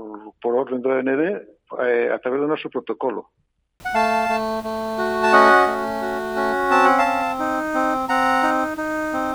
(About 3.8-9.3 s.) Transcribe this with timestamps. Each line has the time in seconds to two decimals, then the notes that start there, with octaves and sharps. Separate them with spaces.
3.85 F#5
3.94 A3 F5 A5
4.29 A3
4.64 A3
4.98 F#4
5.23 A5
5.32 C#4 D#5 F#5
5.67 A3
6.02 F#4
6.36 C#4
6.70 C4 A5
6.85 F#5
6.98 F5 A5
7.05 C4
7.39 D#4
7.74 C4
8.09 C4 F#5 A#5
8.43 D#4
8.78 D#4
9.13 C4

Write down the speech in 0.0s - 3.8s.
por orden do ND, eh, a través do noso protocolo.